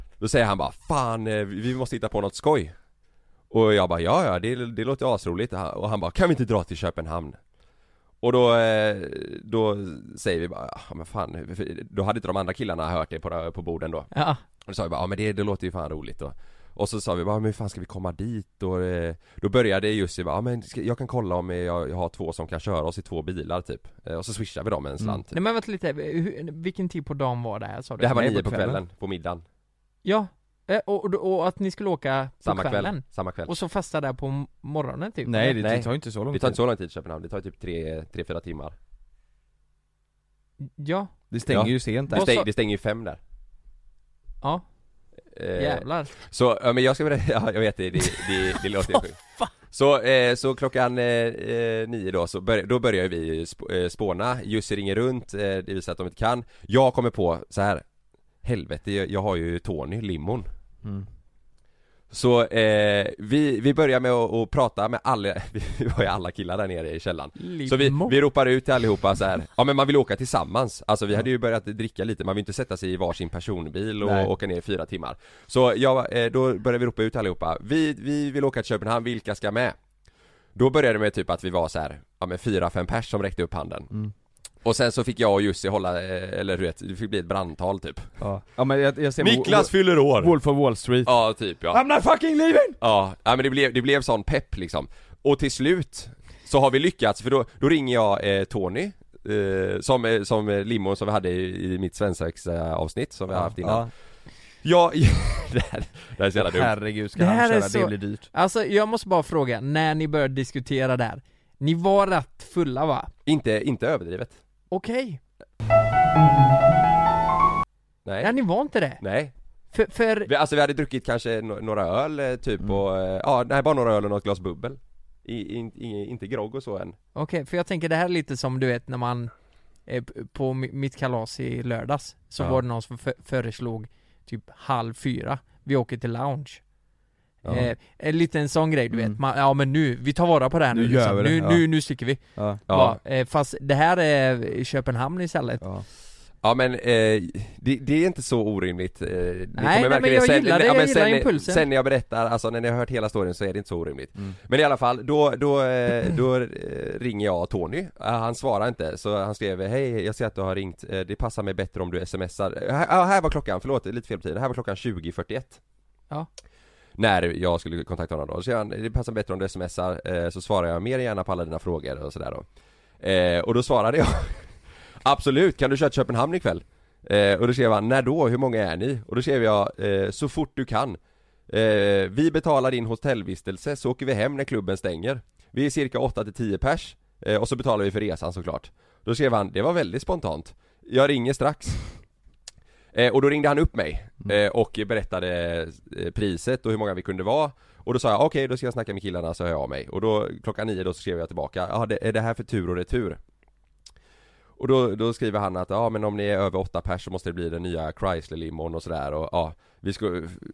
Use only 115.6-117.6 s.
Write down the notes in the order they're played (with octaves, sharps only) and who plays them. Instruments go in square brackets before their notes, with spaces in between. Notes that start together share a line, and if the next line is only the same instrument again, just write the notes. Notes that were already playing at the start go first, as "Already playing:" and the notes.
Already playing: [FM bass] A2
[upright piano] E5
[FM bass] C#3 [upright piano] F#5
[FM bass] E3
[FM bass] D#3 [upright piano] G#5
[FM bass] C#3
[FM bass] C3 [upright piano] G#5
[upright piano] E5
[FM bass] C#3
[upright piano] E5
[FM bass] E3 [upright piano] F#5
[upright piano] G#5
A5
C6
C#6